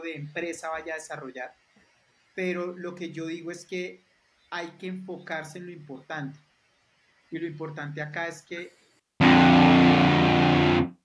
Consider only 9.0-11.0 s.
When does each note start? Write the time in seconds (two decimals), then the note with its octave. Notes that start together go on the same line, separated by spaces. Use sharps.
9.21 F2 D3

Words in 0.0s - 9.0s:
de empresa vaya a desarrollar. Pero lo que yo digo es que hay que enfocarse en lo importante. Y lo importante acá es que